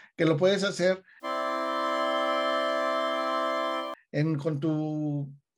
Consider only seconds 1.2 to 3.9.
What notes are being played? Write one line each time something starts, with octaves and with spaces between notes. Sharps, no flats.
C4 E4 D5 C6